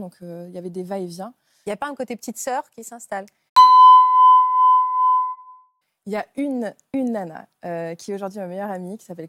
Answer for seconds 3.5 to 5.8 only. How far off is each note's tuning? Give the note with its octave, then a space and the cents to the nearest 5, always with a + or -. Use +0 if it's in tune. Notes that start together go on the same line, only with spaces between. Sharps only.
B5 +40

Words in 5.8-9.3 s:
Il y a une, une nana euh, qui est aujourd'hui ma meilleure amie, qui s'appelle